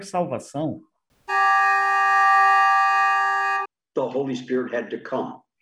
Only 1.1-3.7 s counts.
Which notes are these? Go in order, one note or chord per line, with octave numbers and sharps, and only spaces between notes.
G4 G#5 A#5